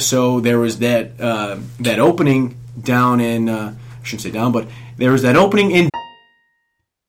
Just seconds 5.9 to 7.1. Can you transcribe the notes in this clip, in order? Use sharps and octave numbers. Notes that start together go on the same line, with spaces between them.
A#5